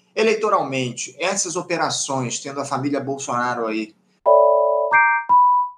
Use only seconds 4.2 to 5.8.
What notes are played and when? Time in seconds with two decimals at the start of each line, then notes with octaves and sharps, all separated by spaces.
4.26 A4 C#5 D5 E5 G5 B5
4.91 A#5 D6 G6 C7 D7
5.29 B5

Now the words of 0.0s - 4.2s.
Eleitoralmente, essas operações, tendo a família Bolsonaro aí